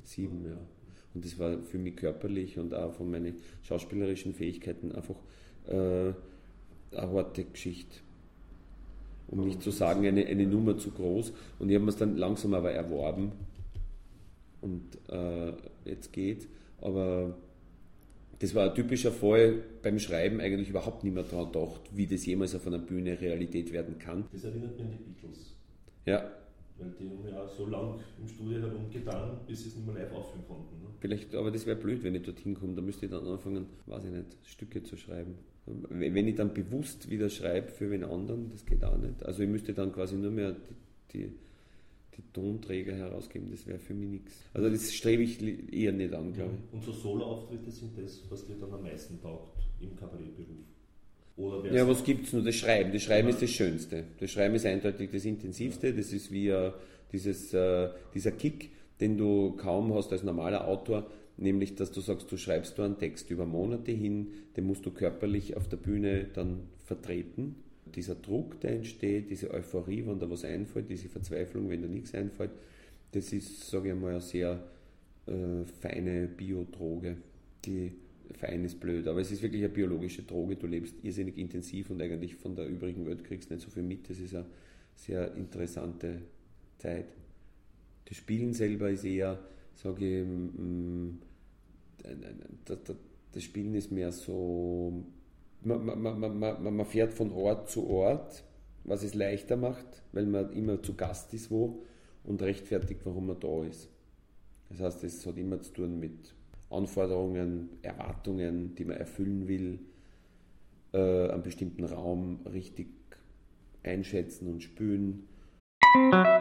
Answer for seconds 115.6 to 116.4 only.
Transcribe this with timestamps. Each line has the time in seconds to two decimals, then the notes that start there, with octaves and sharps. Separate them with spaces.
115.83 B5
115.95 C4
116.13 F#3
116.25 E5